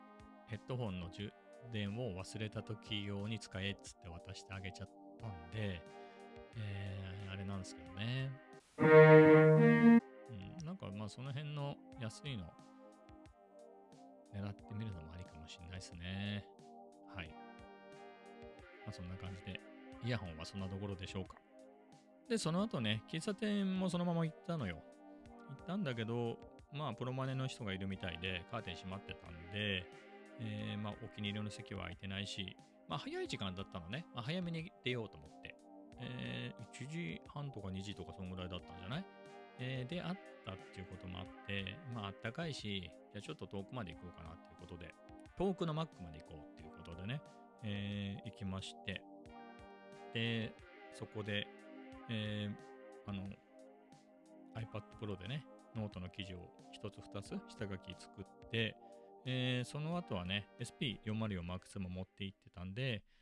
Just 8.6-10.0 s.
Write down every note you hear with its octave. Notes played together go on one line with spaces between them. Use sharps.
D#3
A#3